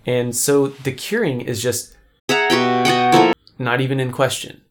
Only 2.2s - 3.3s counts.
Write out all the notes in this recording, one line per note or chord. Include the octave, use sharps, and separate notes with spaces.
G#4 E5 F#5 A#5
B2 F#4 G4 G5
F#4 D#5 F#5 G5
F3 A#3 E4 A4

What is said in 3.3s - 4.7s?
not even in question.